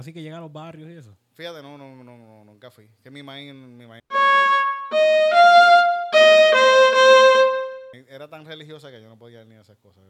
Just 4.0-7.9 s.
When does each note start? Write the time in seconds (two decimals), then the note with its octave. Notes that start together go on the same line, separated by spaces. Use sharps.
4.13 C#5
4.93 D#5
5.34 F5
6.14 D#5
6.55 C5
6.95 C5